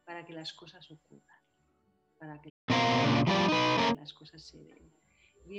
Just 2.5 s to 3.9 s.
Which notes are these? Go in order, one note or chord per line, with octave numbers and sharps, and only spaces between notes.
B2 C4 A#4 B4 F5
A#2 C#3 D4
F3 G3 A#4 D5
D#4 B4
A3 A#3 C#4 A#4